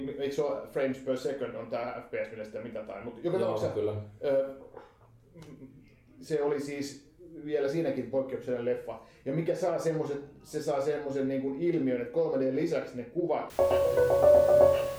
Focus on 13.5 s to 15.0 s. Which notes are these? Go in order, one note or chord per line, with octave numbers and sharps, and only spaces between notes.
C#5
C#5
B4
B4
C#5
D5
C#5
D5
C#5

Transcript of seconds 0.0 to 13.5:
eikö se ole frames per second on tämä FPS, millä sitä mitataan, mutta joka tapauksessa kyllä. ö, se oli siis vielä siinäkin poikkeuksellinen leffa. Ja mikä saa semmoset, se saa semmoisen niin kuin ilmiön, että 3D lisäksi ne kuvat